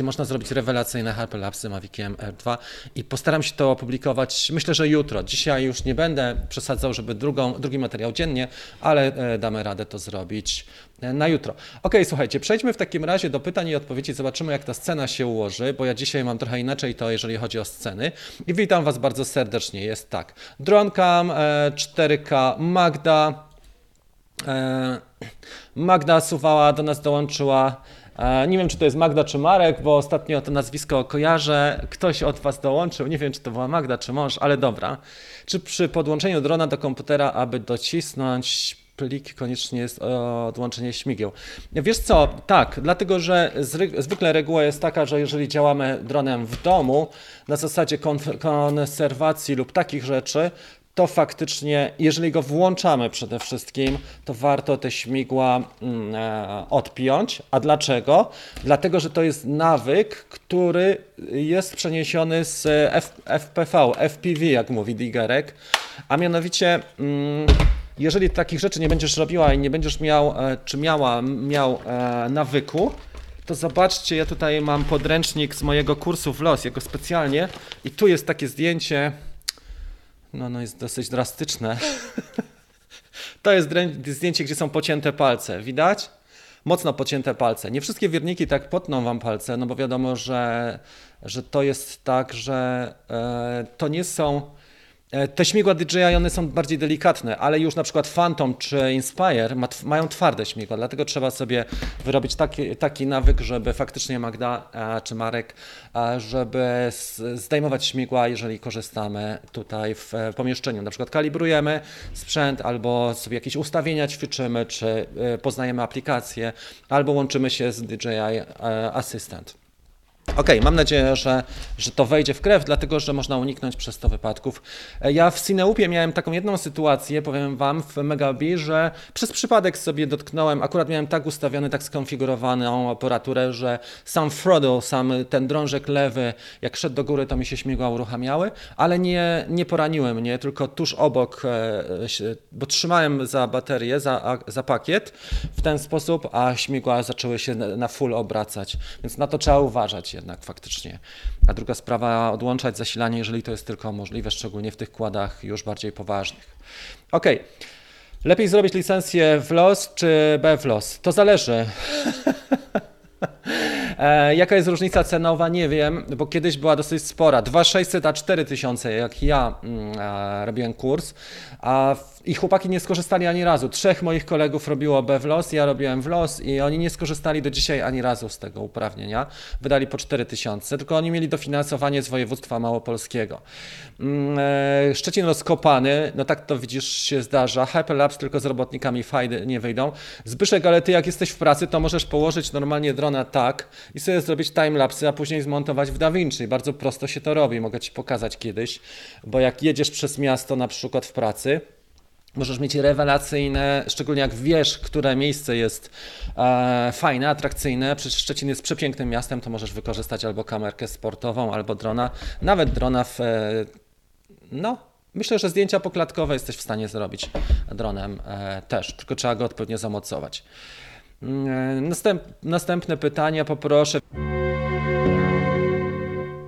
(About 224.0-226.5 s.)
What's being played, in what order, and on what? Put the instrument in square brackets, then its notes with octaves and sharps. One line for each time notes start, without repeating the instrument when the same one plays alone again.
[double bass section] D2 [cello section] F#4 C5
[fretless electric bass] F#2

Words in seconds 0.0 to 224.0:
można zrobić rewelacyjne hyperlapsy Maviciem R2 i postaram się to opublikować, myślę, że jutro. Dzisiaj już nie będę przesadzał, żeby drugą, drugi materiał dziennie, ale e, damy radę to zrobić na jutro. Ok, słuchajcie, przejdźmy w takim razie do pytań i odpowiedzi, zobaczymy jak ta scena się ułoży, bo ja dzisiaj mam trochę inaczej to, jeżeli chodzi o sceny. I witam Was bardzo serdecznie, jest tak. Droncam, e, 4K, Magda, E, Magda Suwała do nas dołączyła. E, Nie wiem, czy to jest Magda czy Marek, bo ostatnio to nazwisko kojarzę. Ktoś od Was dołączył. Nie wiem, czy to była Magda czy mąż, ale dobra. Czy przy podłączeniu drona do komputera, aby docisnąć plik, koniecznie jest e, odłączenie śmigieł? Wiesz co, tak, dlatego że zwykle reguła jest taka, że jeżeli działamy dronem w domu, na zasadzie konserwacji lub takich rzeczy, to faktycznie, jeżeli go włączamy przede wszystkim, to warto te śmigła mm, e, odpiąć. A dlaczego? Dlatego, że to jest nawyk, który jest przeniesiony z F, FPV, FPV, jak mówi Digerek, a mianowicie. Mm, jeżeli takich rzeczy nie będziesz robiła i nie będziesz miał, e, czy miała, miał e, nawyku, to zobaczcie, ja tutaj mam podręcznik z mojego kursu w los, jego specjalnie i tu jest takie zdjęcie, no, no jest dosyć drastyczne. To jest zdjęcie, gdzie są pocięte palce, widać? Mocno pocięte palce. Nie wszystkie wierniki tak potną wam palce, no bo wiadomo, że, że to jest tak, że e, to nie są Te śmigła DJI one są bardziej delikatne, ale już na przykład Phantom czy Inspire ma, mają twarde śmigła, dlatego trzeba sobie wyrobić taki, taki nawyk, żeby faktycznie Magda e, czy Marek, e, żeby zdejmować śmigła, jeżeli korzystamy tutaj w e, pomieszczeniu. Na przykład kalibrujemy sprzęt, albo sobie jakieś ustawienia ćwiczymy, czy e, poznajemy aplikacje, albo łączymy się z DJI e, Assistant. Okej, mam nadzieję, że, że to wejdzie w krew, dlatego że można uniknąć przez to wypadków. E, Ja w Cineupie miałem taką jedną sytuację, powiem Wam, w Megabi, że przez przypadek sobie dotknąłem, akurat miałem tak ustawiony, tak skonfigurowaną aparaturę, że sam throttle, sam ten drążek lewy, jak szedł do góry, to mi się śmigła uruchamiały, ale nie, nie poraniły mnie, tylko tuż obok, e, bo trzymałem za baterię, za, za pakiet w ten sposób, a śmigła zaczęły się na full obracać, więc na to trzeba uważać jednak faktycznie. A druga sprawa, odłączać zasilanie, jeżeli to jest tylko możliwe, szczególnie w tych kładach już bardziej poważnych. Okej. Lepiej zrobić licencję w LOS czy B w LOS? To zależy. E, jaka jest różnica cenowa? Nie wiem, bo kiedyś była dosyć spora. 2600 a 4000, jak ja mm, e, robiłem kurs, a w, i chłopaki nie skorzystali ani razu. Trzech moich kolegów robiło B w los, ja robiłem w los i oni nie skorzystali do dzisiaj ani razu z tego uprawnienia. Wydali po 4000, tylko oni mieli dofinansowanie z województwa małopolskiego. Mm, e, Szczecin rozkopany, no tak to widzisz się zdarza. Hyperlapse tylko z robotnikami fajny nie wyjdą. Zbyszek, ale ty jak jesteś w pracy, to możesz położyć normalnie drona tak i sobie zrobić timelapsy, a później zmontować w DaVinci. Bardzo prosto się to robi, mogę ci pokazać kiedyś, bo jak jedziesz przez miasto na przykład w pracy, Możesz mieć rewelacyjne, szczególnie jak wiesz, które miejsce jest e, fajne, atrakcyjne. Przecież Szczecin jest przepięknym miastem, to możesz wykorzystać albo kamerkę sportową, albo drona. Nawet drona w. E, no, myślę, że zdjęcia poklatkowe jesteś w stanie zrobić dronem e, też, tylko trzeba go odpowiednio zamocować. Mm, Następ, następne pytanie poproszę.